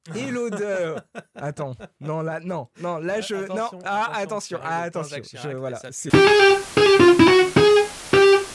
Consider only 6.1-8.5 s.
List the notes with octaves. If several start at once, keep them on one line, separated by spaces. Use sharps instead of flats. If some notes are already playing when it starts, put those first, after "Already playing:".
G4
G#4
G4
G#4
G4
F4
E4
F#4
G#4
G4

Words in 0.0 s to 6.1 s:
et l'odeur. Attends, non là, non, non là je, non, ah attention, ah attention, je, voilà, c'est.